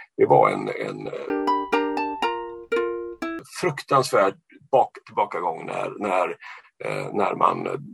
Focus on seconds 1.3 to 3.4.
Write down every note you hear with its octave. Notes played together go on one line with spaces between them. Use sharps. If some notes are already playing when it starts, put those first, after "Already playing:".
Already playing: D4 G4 A#4
B5
D4 G4 A#4 A#5
A5
F4 A#4 A#5
F4 A#4
E4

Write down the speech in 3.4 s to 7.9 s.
fruktansvärd bak, tillbakagång när, när, eh, när man